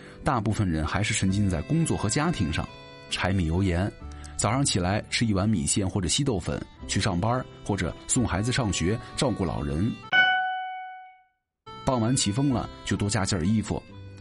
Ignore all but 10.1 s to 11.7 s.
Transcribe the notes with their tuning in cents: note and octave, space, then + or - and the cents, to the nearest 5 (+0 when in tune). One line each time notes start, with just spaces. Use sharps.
F#5 +15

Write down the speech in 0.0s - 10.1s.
大部分人还是沉浸在工作和家庭上，柴米油盐，早上起来吃一碗米线或者稀豆粉，去上班或者送孩子上学、照顾老人。